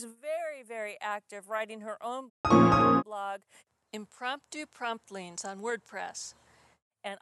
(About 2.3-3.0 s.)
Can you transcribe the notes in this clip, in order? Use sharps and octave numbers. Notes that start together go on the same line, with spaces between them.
D#6
A#2 F3 A#3 C#4 C#6
D#6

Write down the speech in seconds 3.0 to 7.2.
blog, Impromptu prompt Promptlings on WordPress and